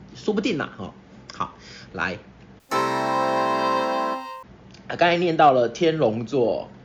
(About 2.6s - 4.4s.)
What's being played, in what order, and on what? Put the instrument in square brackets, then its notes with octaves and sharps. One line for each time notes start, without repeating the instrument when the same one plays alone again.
[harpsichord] C3 A4 [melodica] G3 A3 E4 [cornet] C4 [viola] C5 A#5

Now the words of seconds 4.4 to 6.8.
啊，刚才念到了天龙座